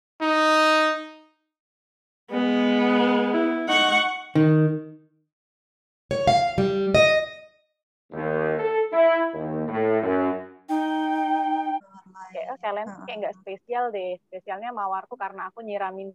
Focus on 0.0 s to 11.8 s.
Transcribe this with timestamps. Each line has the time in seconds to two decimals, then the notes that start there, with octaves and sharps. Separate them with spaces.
0.22 D#4
2.31 G#3 B3
3.34 E4
3.68 D#4 F#5 C#6
4.35 D#3
6.11 C#5
6.27 F5
6.58 G3
6.95 D#5
8.12 D#2
8.58 A4
8.92 E4
9.34 D#2
9.67 A2
10.02 F#2
10.69 D#4 G5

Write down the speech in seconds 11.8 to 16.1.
Mawar kayak oh, kalian uh kayak nggak spesial deh. Spesialnya mawarku karena aku nyiramin